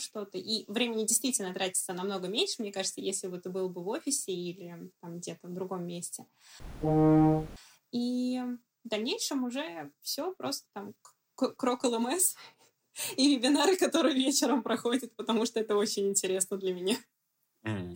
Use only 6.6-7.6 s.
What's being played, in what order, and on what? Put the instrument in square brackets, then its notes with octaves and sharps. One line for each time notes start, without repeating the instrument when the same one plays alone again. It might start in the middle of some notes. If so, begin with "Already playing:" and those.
[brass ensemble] D#3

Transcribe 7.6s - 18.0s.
И в дальнейшем уже все просто там крок ЛМС и вебинары, которые вечером проходят, потому что это очень интересно для меня.